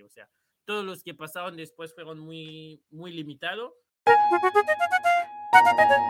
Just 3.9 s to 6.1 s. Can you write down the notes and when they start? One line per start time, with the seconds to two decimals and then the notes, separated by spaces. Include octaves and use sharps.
4.07 A#4 G#5
4.31 F4
4.43 F#4
4.55 G#4
4.67 D#5
4.80 F5
4.91 F#5
5.04 F5
5.53 F#5 A#5
5.66 F5
5.78 D#5 G#5
5.89 C#5